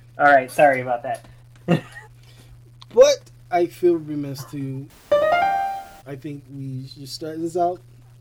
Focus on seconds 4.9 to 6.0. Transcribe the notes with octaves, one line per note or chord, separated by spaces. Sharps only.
D5
D#5
F5
G5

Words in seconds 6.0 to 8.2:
I think we should start this out